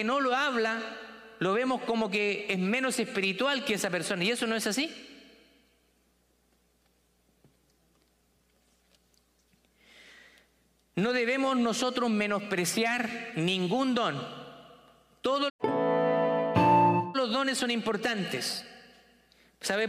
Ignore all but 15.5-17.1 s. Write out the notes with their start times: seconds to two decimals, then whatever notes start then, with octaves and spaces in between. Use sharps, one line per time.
15.64 E3 A3 B3 C#4 A4
16.56 A#2 F3 D4 D#4 A5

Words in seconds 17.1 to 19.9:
los dones son importantes. ¿Sabe